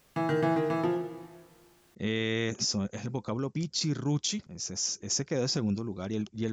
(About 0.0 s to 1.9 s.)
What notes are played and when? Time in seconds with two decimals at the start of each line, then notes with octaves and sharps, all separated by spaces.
0.16 E3
0.29 D#3
0.42 E3
0.56 D#3
0.70 E3
0.83 F3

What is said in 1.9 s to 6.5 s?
Eh, es el vocablo pichirruchi, ese, ese quedó de segundo lugar y el, y el,